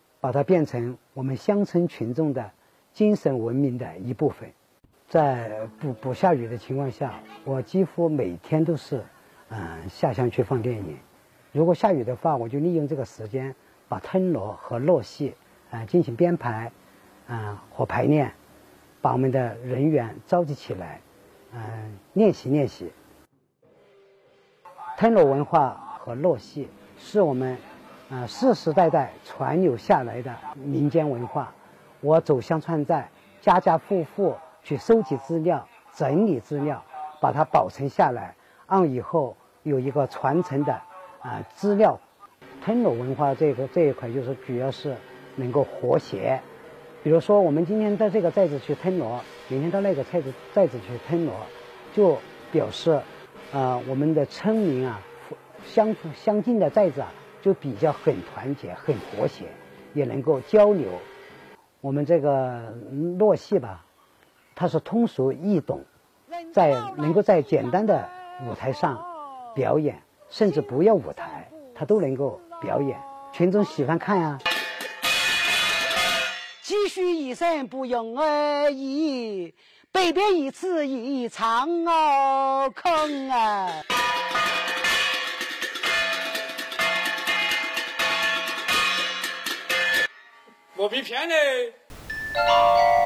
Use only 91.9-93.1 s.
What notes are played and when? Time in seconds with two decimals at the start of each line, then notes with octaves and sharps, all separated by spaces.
92.10 A6
92.35 D5 F5 A5 F6
92.47 D5 F5 A#5 B5 C#6 D6
92.75 F5 F#5 B6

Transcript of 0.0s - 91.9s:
把它变成我们乡村群众的精神文明的一部分。”在不不下雨的情况下，我几乎每天都是，嗯，下乡去放电影。如果下雨的话，我就利用这个时间把藤萝和落戏，啊，进行编排，啊和排练，把我们的人员召集起来，嗯，练习练习。藤萝文化和落戏是我们，啊世世代代传流下来的民间文化。我走乡串寨，家家户户。去收集资料、整理资料，把它保存下来，让以后有一个传承的啊资料。藤萝文化这个这一块，就是主要是能够和谐。比如说，我们今天到这个寨子去藤萝，明天到那个寨子寨子去藤萝，就表示啊我们的村民啊相相近的寨子啊就比较很团结、很和谐，也能够交流。我们这个落戏吧。它是通俗易懂，在能够在简单的舞台上表演，甚至不要舞台，它都能够表演，群众喜欢看呀。几许一生不用而已，百变一次一场哦空啊！莫被骗嘞！